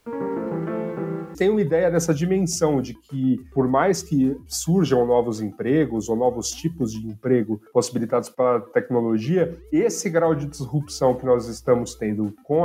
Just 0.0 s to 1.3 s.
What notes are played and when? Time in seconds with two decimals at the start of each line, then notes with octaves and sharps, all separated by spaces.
0.06 A#3
0.13 C#4
0.20 G3 A#3
0.36 F3 A3
0.51 E3 G3
0.67 F3 A3
0.97 E3 G3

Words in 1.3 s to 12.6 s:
têm uma ideia dessa dimensão de que por mais que surjam novos empregos ou novos tipos de emprego possibilitados pela tecnologia, esse grau de disrupção que nós estamos tendo com